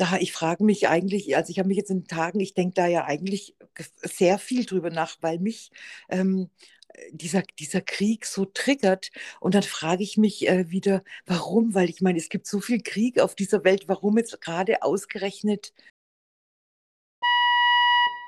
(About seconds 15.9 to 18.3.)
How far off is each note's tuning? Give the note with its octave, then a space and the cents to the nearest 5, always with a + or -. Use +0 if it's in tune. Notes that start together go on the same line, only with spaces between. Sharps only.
B5 -30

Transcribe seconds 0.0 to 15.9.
ich frage mich eigentlich, also ich habe mich jetzt in Tagen, ich denke da ja eigentlich sehr viel drüber nach, weil mich ähm, dieser, dieser Krieg so triggert. Und dann frage ich mich äh, wieder, warum? Weil ich meine, es gibt so viel Krieg auf dieser Welt, warum jetzt gerade ausgerechnet